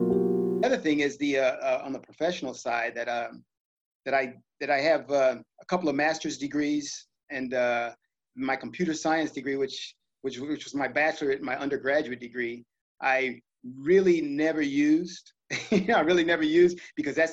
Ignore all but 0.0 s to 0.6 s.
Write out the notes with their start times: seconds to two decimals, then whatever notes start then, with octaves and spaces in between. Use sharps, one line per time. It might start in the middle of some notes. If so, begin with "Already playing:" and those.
Already playing: B2 F#3 A#3 F4 F#4
0.10 G4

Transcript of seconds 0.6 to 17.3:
other thing is the uh, uh, on the professional side that um, that I that I have uh, a couple of master's degrees and uh, my computer science degree, which which which was my bachelorate, my undergraduate degree. I really never used. I really never used because that's